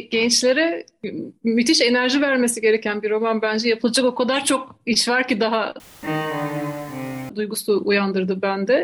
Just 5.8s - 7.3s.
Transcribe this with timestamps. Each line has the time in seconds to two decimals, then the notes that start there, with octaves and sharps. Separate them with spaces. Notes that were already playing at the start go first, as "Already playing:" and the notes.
6.04 D#3
6.32 D3
6.89 C3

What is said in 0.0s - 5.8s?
gençlere müthiş enerji vermesi gereken bir roman bence yapılacak o kadar çok iş var ki daha